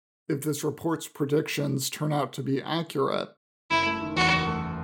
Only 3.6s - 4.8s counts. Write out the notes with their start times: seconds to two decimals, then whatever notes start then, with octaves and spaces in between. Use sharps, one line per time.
3.70 F#1 E4
3.86 A3
4.01 D#3
4.16 E2 F#4
4.32 F#1
4.47 A3